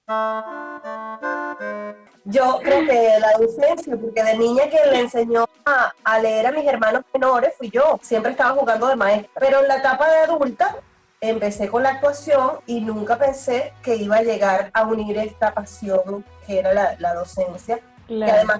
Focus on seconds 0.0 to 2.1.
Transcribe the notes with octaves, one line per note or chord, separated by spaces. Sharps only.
A3 E5
D4 F4
A3 D5
D4 F4 C5
G#3 C5